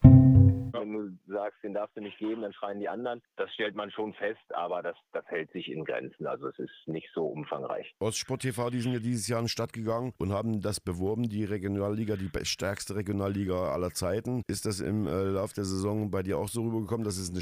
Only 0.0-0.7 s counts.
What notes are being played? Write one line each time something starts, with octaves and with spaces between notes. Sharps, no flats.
G2 C3 C4
G2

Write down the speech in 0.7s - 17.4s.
Ja. Wenn du sagst, den darfst du nicht geben, dann schreien die anderen. Das stellt man schon fest, aber das, das hält sich in Grenzen. Also es ist nicht so umfangreich. Ostsport TV, die sind ja dieses Jahr in die Stadt gegangen und haben das beworben, die Regionalliga, die stärkste Regionalliga aller Zeiten. Ist das im äh, Lauf der Saison bei dir auch so rübergekommen, dass es eine